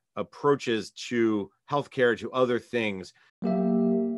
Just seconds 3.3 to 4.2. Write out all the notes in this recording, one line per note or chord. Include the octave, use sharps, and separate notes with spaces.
F#3 A#3 G4 E5